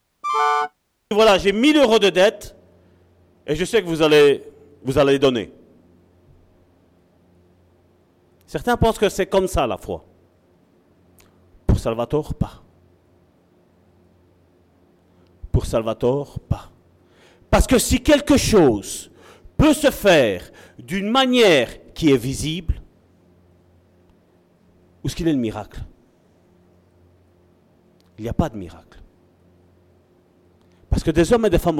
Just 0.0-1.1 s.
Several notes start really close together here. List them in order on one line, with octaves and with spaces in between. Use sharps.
D6 C6 A4 F#5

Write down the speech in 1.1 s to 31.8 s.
voilà, j'ai 1000 euros de dette et je sais que vous allez, vous allez donner. Certains pensent que c'est comme ça la foi. Pour Salvatore, pas. Pour Salvatore, pas. Parce que si quelque chose peut se faire d'une manière qui est visible, où est-ce qu'il est le miracle? Il n'y a pas de miracle. Parce que des hommes et des femmes